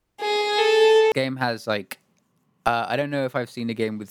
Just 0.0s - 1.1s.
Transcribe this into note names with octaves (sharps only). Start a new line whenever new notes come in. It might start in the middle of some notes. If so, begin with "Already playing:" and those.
G#4
A4